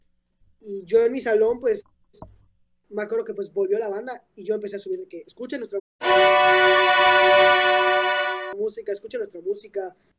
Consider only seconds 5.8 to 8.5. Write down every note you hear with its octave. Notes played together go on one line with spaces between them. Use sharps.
F#4 D5 B5 F#6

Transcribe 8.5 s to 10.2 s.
música, escuchen nuestra música.